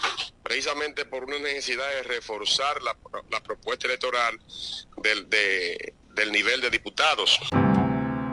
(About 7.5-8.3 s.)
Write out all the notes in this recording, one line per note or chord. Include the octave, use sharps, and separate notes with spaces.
D2 G2 C3 E3
F#2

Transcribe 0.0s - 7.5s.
precisamente por una necesidad de reforzar la, la propuesta electoral del, de- del nivel de diputados.